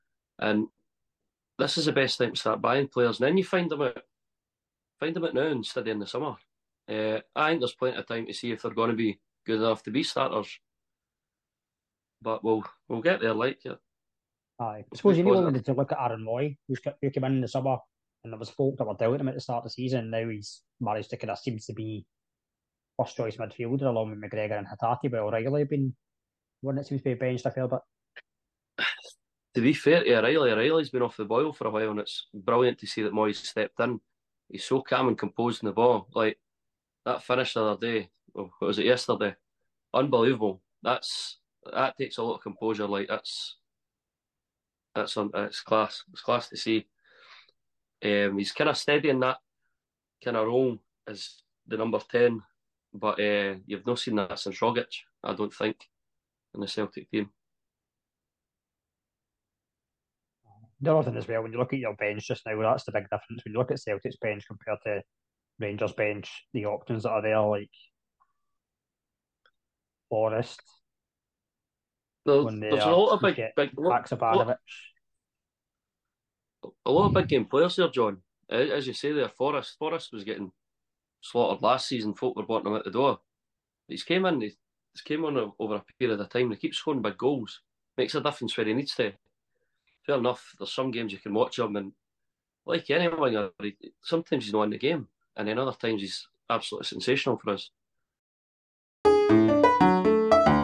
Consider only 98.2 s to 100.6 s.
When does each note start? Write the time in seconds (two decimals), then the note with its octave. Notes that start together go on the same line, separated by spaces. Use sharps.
99.05 G#4
99.29 A2
99.48 D4
99.64 B4
99.81 F#3
100.05 A3
100.31 E5
100.46 D2